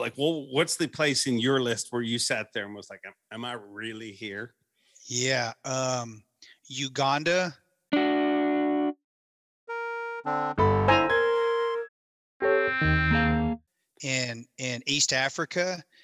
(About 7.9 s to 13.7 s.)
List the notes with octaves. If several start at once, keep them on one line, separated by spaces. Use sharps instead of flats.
D4 F#4
A#4
D3 C4 D4
G1 D3 A4 B5
E4 C5 G#5 A#5 E6
A#4 C6 G#6
C4 G4 A4 C#5
D#2 D#3
A#3 G#4 F5